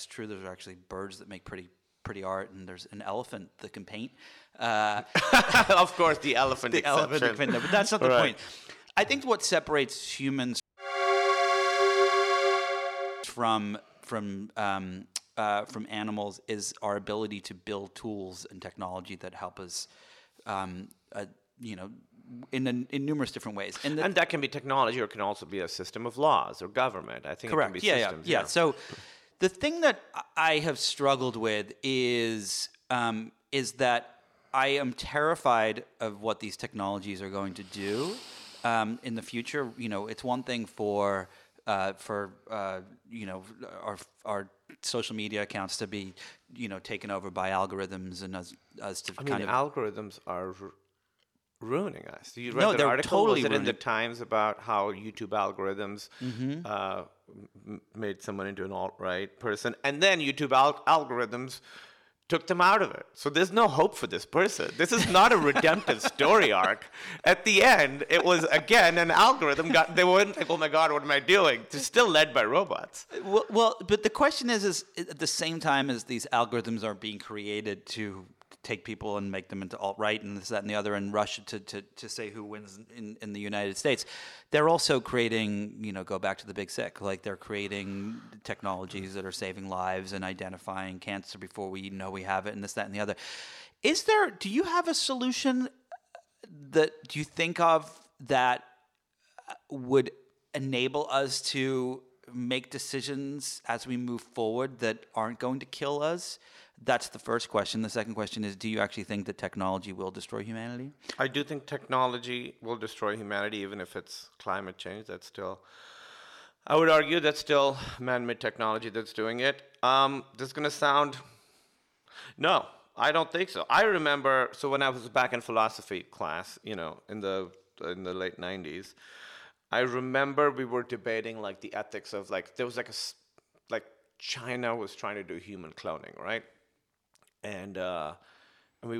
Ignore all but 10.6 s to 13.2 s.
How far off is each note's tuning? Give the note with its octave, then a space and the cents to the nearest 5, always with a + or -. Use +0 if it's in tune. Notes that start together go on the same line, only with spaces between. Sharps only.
G4 +0 C#5 +0 F5 +0